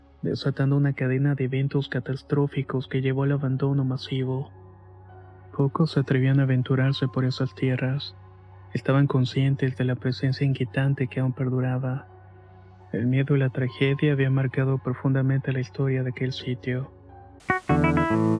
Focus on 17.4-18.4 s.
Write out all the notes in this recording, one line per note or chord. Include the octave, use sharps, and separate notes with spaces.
F#4
E2 D3 F#4
E4
E4
A2 E3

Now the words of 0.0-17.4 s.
desatando una cadena de eventos catastróficos que llevó al abandono masivo. Pocos se atrevían a aventurarse por esas tierras. Estaban conscientes de la presencia inquietante que aún perduraba. El miedo y la tragedia habían marcado profundamente la historia de aquel sitio